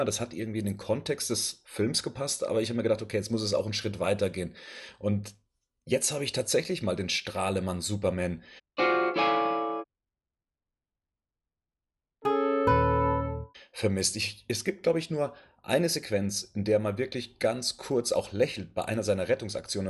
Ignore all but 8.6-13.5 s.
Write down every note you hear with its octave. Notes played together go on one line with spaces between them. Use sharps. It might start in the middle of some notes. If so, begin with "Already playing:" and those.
F4 F#4 G#4 C5 D5
E4 A4 C#5 D5 F5 G#5
C#4 G#4 A4
D#2 A#2 B4